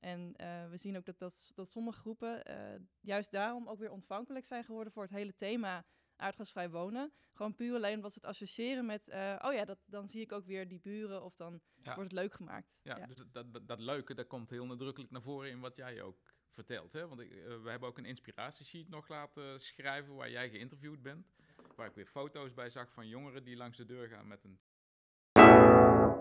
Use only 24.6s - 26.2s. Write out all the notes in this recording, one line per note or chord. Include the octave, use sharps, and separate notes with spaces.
A1 E2 B2 E5